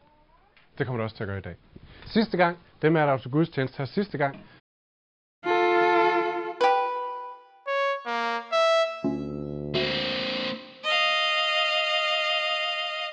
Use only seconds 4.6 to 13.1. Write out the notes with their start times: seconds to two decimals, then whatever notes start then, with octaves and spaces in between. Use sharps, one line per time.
5.45 F4 A4
6.61 G4 B4
7.68 C#5
8.06 A#3
8.52 E5
9.04 D2 A3 C#4 F4
9.75 A#3 C4 F#4 E5
10.84 D#5 F5